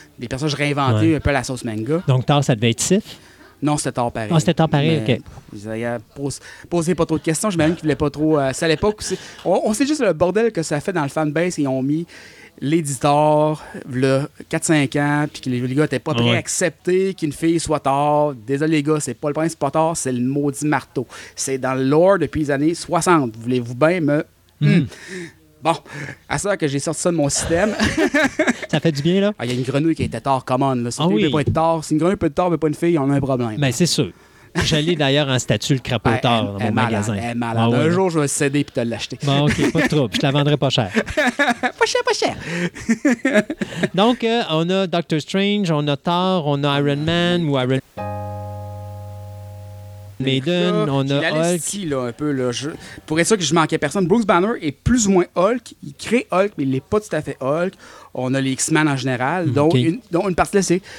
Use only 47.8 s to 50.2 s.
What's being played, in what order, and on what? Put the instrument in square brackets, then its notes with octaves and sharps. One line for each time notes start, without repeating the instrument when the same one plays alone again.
[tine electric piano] G2 C5 D#5 G#5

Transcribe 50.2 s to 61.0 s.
Maiden, Là, on a Hulk. ici, là, un peu. Là, je- Pour être sûr que je manquais personne, Bruce Banner est plus ou moins Hulk. Il crée Hulk, mais il n'est pas tout à fait Hulk. On a les X-Men en général, dont, une, dont une partie de la série.